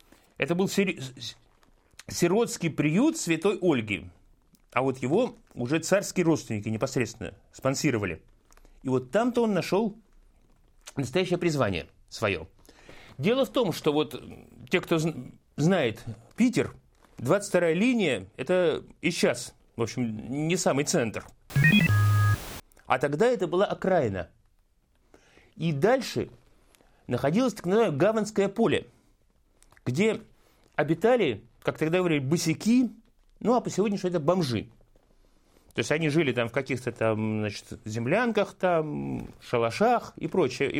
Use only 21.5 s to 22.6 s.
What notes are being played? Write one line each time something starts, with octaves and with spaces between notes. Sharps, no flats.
C#3
D#3
G#3
E3
G#2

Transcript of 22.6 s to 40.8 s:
А тогда это была окраина. И дальше находилось так называемое Гаванское поле, где обитали, как тогда говорили, босяки, ну а по сегодняшнему это бомжи. То есть они жили там в каких-то там, значит, землянках, там, шалашах и прочее, и